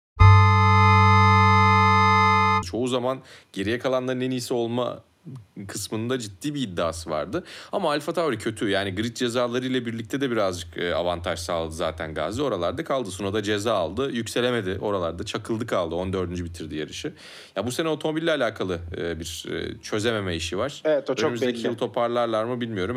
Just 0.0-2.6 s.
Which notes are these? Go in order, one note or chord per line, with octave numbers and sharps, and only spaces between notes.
G2 A4 C6 D#6